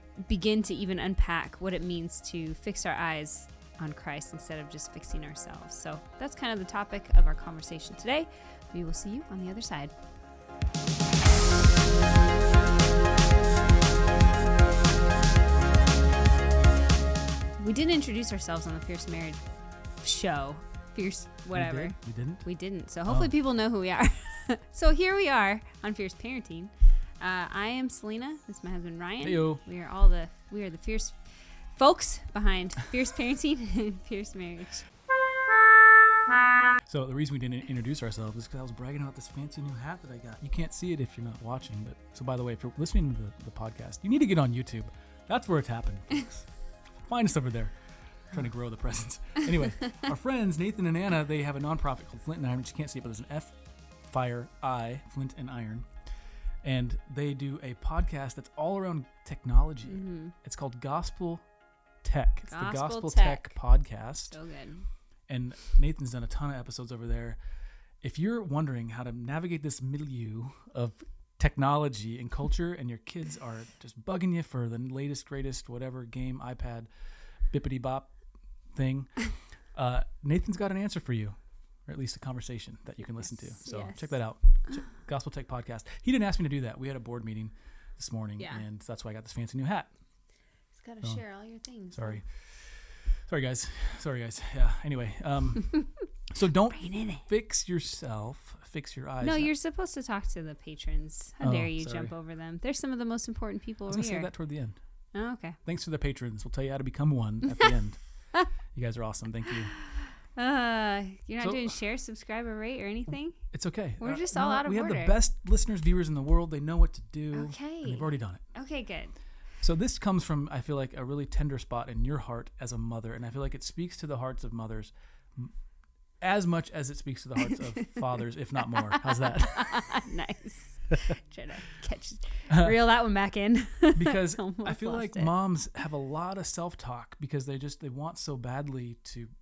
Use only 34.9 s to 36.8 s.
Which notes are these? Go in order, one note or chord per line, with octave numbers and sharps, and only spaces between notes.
C5
A4
B3
B3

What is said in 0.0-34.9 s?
begin to even unpack what it means to fix our eyes on Christ instead of just fixing ourselves? So that's kind of the topic of our conversation today. We will see you on the other side. We didn't introduce ourselves on the Fierce Marriage show. Fierce, whatever. We, did? Didn't? We didn't. So hopefully Oh. people know who we are. so here we are on Fierce Parenting. Uh, I am Selena. This is my husband Ryan. Heyo. We are all the we are the fierce folks behind Fierce Parenting and Fierce Marriage.